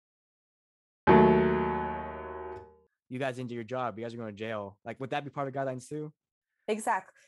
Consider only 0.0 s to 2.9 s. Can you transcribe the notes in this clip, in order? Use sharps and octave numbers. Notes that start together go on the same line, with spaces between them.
D#2 F#3 A3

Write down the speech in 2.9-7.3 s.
you guys didn't do your job, you guys are going to jail. Like would that be part of guidelines too? Exactly.